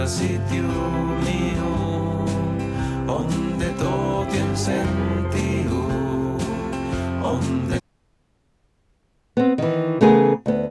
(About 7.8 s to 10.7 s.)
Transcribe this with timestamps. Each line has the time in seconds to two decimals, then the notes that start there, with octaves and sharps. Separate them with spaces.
9.37 B3 C4
9.58 D#3 E3
10.01 C#3 E3 A3 B3 G#4 A#4
10.46 D2 B3